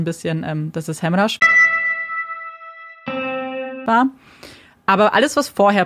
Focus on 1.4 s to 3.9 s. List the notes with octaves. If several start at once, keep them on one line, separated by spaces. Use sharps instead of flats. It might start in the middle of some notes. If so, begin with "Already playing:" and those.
E5
C4